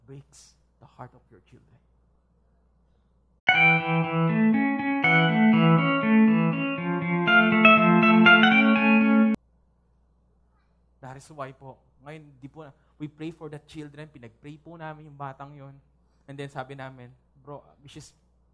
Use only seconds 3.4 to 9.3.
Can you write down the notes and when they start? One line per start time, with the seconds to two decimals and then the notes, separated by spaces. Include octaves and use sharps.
3.49 F#5
3.54 E3 G5
3.80 E3
4.04 E3
4.29 A3
4.54 C#4
4.79 C#4
5.04 E3 F#5
5.29 A3
5.53 E3
5.78 C#4
6.03 A3
6.28 E3
6.53 C#4
6.78 F3
7.02 F3
7.27 A3 F5
7.52 A3
7.65 E5
7.77 F3
8.02 A3 E5
8.26 A3 F5
8.43 F#5
8.51 C#4 G5
8.76 A3 G#5
9.01 C#4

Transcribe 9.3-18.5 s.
That is why po, ngayon, di po, we pray for the children, pinag-pray po namin yung batang yon And then sabi namin, bro, which is,